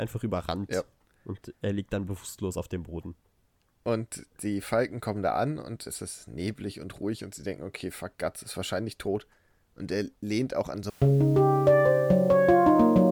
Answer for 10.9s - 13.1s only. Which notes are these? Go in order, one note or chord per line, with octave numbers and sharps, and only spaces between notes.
C#3
D#4
G4
D5
C5
F#3
C#5
F4
D#4
A#3
F#3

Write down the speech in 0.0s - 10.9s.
einfach überrannt. Ja. Und er liegt dann bewusstlos auf dem Boden. Und die Falken kommen da an und es ist neblig und ruhig und sie denken, okay, fuck, Guts ist wahrscheinlich tot. Und er lehnt auch an so